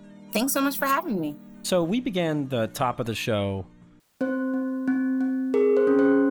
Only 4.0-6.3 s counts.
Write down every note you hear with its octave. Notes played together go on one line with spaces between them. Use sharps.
C4 C5
C4
C4
C4
G#4 A#4
C5
C#4
C5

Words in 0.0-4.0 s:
Thanks so much for having me. So, we began the top of the show